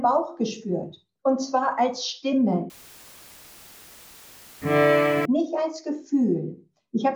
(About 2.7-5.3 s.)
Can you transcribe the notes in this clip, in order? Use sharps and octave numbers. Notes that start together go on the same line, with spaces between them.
D3 E4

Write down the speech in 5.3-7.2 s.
nicht als Gefühl. Ich habe